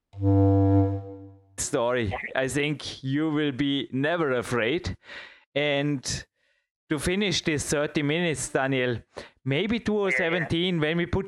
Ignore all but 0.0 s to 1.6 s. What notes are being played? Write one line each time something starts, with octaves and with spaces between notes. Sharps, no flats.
G2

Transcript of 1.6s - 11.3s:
story. I think you will be never afraid. And to finish this 30 minutes, Daniel, maybe 2017, when we put